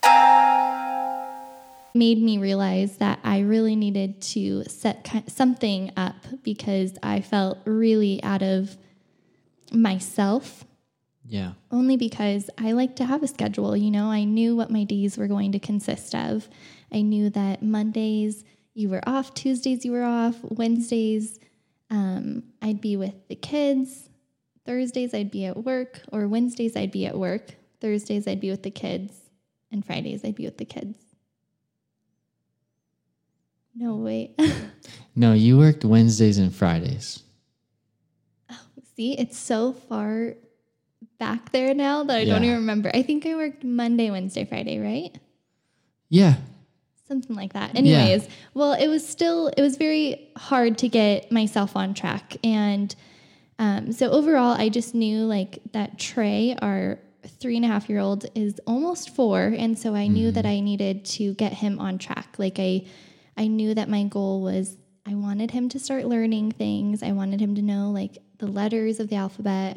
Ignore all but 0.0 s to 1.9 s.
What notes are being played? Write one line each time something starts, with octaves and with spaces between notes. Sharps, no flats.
C4 F5 G#5 A#5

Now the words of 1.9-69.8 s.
made me realize that I really needed to set something up because I felt really out of myself Yeah. only because I like to have a schedule. You know, I knew what my days were going to consist of. I knew that Mondays you were off, Tuesdays you were off, Wednesdays um, I'd be with the kids, Thursdays I'd be at work, or Wednesdays I'd be at work, Thursdays I'd be with the kids, and Fridays I'd be with the kids. No, wait. No, you worked Wednesdays and Fridays. Oh, See, it's so far back there now that I don't even remember. I think I worked Monday, Wednesday, Friday, right? Yeah. something like that anyways well it was still it was very hard to get myself on track and um, so overall i just knew like that trey our three and a half year old is almost four and so i knew that i needed to get him on track like i i knew that my goal was i wanted him to start learning things i wanted him to know like the letters of the alphabet.